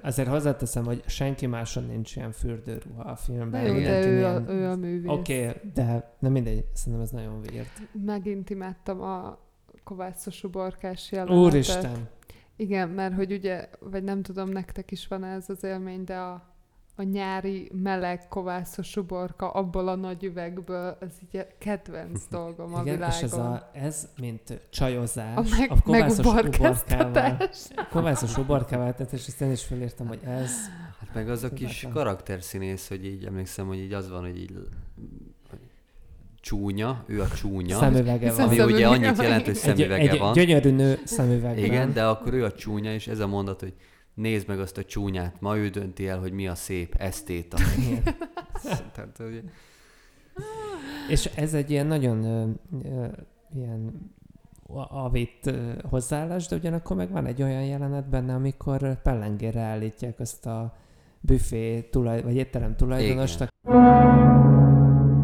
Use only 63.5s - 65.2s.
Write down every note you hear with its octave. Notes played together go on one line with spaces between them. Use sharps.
D2 C#3 B3